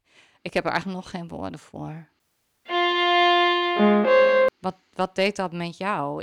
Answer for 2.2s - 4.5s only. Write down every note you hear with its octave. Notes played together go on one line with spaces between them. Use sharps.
F4 F5
G#3
C5 C#5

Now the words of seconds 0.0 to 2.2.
ik heb er eigenlijk nog geen woorden voor.